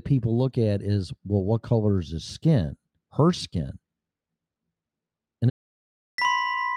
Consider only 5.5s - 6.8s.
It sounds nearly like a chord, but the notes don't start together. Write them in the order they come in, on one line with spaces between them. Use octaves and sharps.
B6 B5 C6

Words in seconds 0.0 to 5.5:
people look at is, well, what color is his skin? Her skin. And